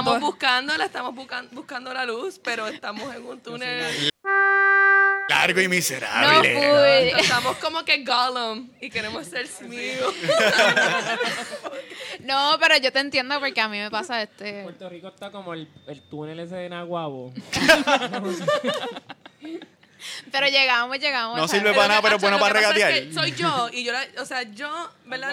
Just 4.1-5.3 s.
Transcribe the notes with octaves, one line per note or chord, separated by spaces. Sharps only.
G4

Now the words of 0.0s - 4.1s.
Estamos buscando, la estamos buscan- buscando la luz, pero estamos en un túnel.